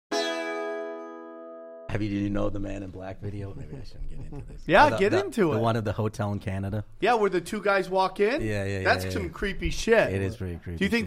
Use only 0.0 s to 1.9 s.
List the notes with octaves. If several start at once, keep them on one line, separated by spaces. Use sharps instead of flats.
B3 E4 G#4